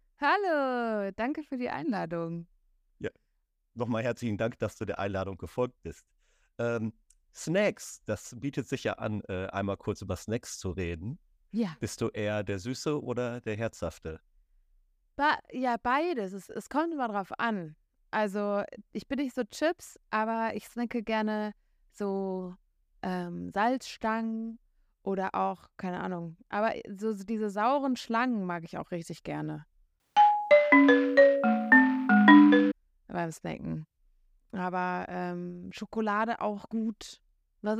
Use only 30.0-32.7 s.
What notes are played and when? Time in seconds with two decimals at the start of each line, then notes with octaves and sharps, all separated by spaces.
30.17 G#5
30.51 D5
30.72 C#4
30.88 B4
31.17 C#5
31.44 A3
31.72 C4
32.09 G#3
32.28 D4
32.52 B4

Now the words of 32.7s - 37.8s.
beim Snacken. Aber ähm, Schokolade auch gut. Was